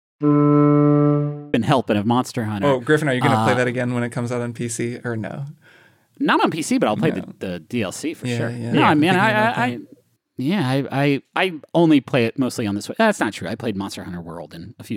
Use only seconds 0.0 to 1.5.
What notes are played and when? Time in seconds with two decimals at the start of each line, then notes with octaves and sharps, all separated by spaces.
0.23 D3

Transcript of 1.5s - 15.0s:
and helping of Monster Hunter. oh, Griffin, are you going to play Uh, that again when it comes out on PC or no? Not on PC, but I'll play the, the DLC for Yeah, sure. yeah. No, Yeah, I mean, I, I, I, yeah, I, I, I only play it mostly on this. That's not true. I played Monster Hunter World in a few